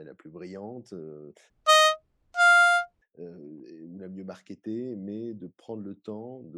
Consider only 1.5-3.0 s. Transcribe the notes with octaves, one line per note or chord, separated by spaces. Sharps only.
D#5
F5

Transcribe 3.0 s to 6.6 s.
euh, ou la mieux marketée, mais de prendre le temps de